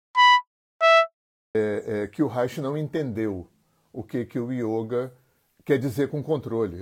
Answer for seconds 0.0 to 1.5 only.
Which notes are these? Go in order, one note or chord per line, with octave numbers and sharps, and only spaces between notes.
B5
E5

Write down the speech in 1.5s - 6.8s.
é, é, que o Reich não entendeu o que, que o yoga quer dizer com controle.